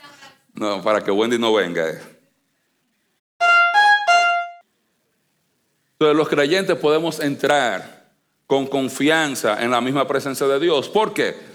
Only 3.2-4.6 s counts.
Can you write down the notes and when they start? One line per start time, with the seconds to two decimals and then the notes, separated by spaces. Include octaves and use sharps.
3.41 F5
3.74 G#5
4.08 F5